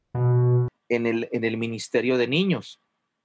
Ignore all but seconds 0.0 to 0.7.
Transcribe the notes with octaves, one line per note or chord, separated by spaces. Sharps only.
B2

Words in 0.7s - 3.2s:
en el, en el ministerio de niños,